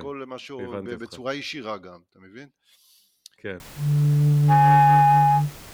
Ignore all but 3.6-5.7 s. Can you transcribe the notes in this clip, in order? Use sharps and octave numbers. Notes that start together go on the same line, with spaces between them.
D3
G#5